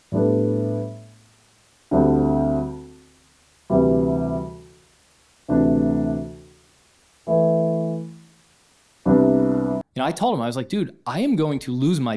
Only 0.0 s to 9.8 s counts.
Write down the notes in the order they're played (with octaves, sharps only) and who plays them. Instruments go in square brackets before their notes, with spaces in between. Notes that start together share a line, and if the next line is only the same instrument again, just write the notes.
[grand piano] A2 G3 B3 D4 A4
D2 D3 G3 C4
D2 C3 E3 G3
D2 C3 E3 A3 D4
E3 A3 E4
C2 C3 G3 B3 D4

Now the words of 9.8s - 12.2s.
You know, I told him, I was like, dude, I am going to lose my